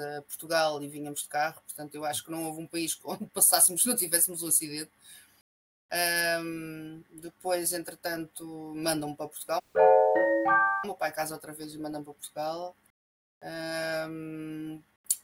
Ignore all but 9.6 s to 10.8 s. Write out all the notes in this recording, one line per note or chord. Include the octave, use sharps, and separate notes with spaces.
A4 C5 D#5 F#5 A5
E4 C#5 A#6
G5 A5 D6 G6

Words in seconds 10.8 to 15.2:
meu pai casa outra vez e mandam-me para Portugal. Um,